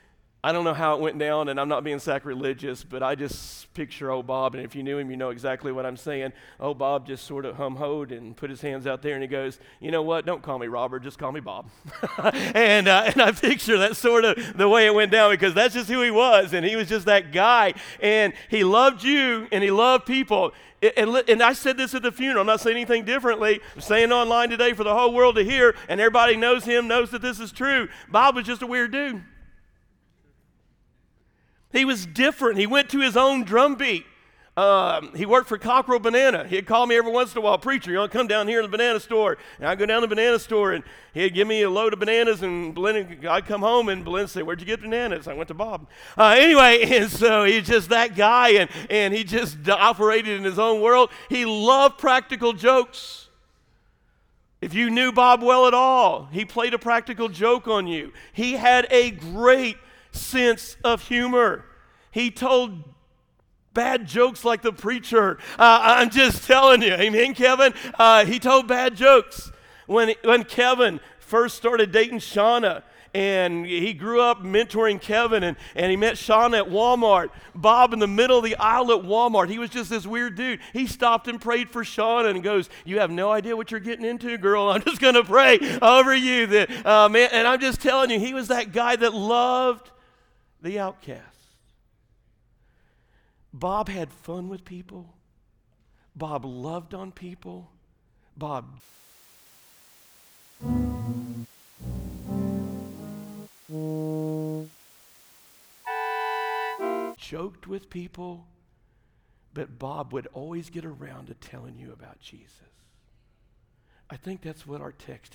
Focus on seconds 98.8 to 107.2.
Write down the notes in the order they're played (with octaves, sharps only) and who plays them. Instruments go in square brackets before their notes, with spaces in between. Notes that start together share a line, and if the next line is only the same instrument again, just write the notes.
[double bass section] G#1 D2 B3
A#2
F1 B1 G2
F#2 C3 G3 A3 C4
D#3 G#3
[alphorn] D#3
[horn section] A4 F#5 G5 A5 B5
A#3 E4 F4 G4